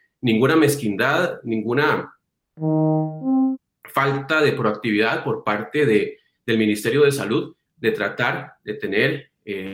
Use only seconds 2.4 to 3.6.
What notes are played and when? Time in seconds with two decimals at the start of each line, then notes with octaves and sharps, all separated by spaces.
2.60 D#3
3.22 C4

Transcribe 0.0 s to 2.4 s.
ninguna mezquindad, ninguna